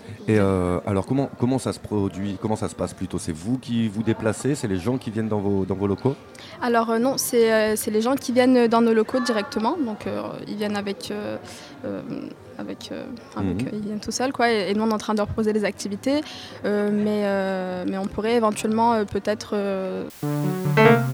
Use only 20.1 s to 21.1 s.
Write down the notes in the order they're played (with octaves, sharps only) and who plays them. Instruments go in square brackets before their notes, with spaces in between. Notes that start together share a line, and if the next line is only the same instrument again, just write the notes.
[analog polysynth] D3
F#3
D3
[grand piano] A3
[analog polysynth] C3 [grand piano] A#3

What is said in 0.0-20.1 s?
Et euh, alors comment, comment ça se produit, comment ça se passe plutôt? C'est vous qui vous déplacez C'est les gens qui viennent dans vos, dans vos locaux? Alors euh, non, euh, c'est les gens qui viennent dans nos locaux directement. Donc ils viennent avec avec, euh, mhm. ils viennent tout seuls quoi et, nous on est en train de leur proposer des activités mais, mais on pourrait éventuellement peut-être